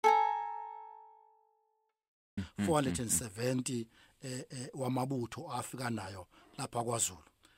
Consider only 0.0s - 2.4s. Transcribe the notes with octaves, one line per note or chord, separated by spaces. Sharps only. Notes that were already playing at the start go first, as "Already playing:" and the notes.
A4 G#5 A#5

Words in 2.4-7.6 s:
470 eh eh, wamabutho afika nayo lapha kwaZulu.